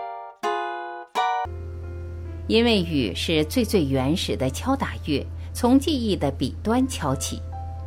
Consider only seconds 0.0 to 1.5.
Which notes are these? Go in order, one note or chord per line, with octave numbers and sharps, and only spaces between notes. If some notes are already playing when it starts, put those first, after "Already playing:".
Already playing: G4 A#4 D5 F5
F4 G#4 B4
A#4 D5 F#5 B5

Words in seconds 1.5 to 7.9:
因为雨是最最原始的敲打乐，从记忆的笔端敲起；